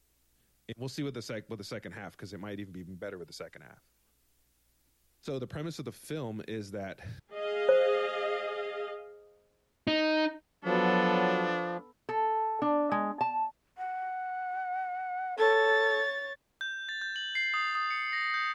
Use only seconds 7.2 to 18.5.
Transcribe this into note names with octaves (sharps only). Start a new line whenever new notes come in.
G#4 D#5 F5
C5
D#4
F3 F#3 B3 D4 A4
A4
D4
G#3
A5
F#5
A4 C#5 A6
G6
A6
G6
F#7
C7
D#6
D#6
C#7
A#6
G6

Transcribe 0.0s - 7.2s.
and we'll see what the sec what the second half because it might even be even better with the second half. So the premise of the film is that